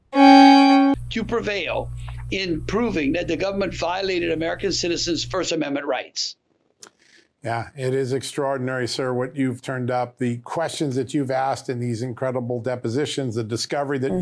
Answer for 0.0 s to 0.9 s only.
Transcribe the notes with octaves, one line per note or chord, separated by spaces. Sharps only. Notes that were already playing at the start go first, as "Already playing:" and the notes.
C#4 G5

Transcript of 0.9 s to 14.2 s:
to prevail in proving that the government violated American citizens' First Amendment rights. Yeah, it is extraordinary, sir, what you've turned up, the questions that you've asked in these incredible depositions, the discovery that mm-hmm.